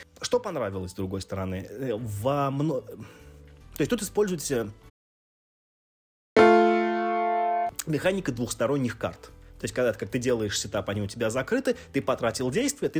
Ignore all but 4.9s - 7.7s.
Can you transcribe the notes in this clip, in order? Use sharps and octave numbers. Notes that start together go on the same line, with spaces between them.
A3 F4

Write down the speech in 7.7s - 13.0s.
механика двухсторонних карт. То есть, когда как ты делаешь сетап, они у тебя закрыты, ты потратил действие, ты